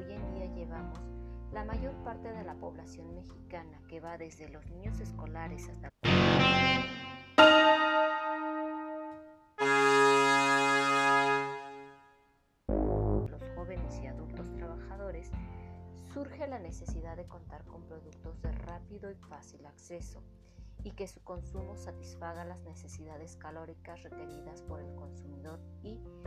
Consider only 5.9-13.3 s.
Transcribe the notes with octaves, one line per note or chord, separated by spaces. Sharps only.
F#1 A#2 D#3 F#3
C4
D#4 D#5 A5 F6 F7
C#3 G#4
G#1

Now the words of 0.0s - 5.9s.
hoy en día llevamos, la mayor parte de la población mexicana, que va desde los niños escolares hasta